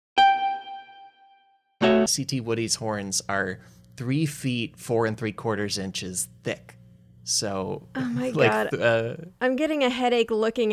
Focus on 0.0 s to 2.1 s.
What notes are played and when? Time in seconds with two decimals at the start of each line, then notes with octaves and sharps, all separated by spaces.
0.18 G5
1.82 A3 F#4 C#5 E5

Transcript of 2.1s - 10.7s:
CT Woody's horns are three feet, four and three quarters inches thick. So, oh my like, god, uh, I'm getting a headache looking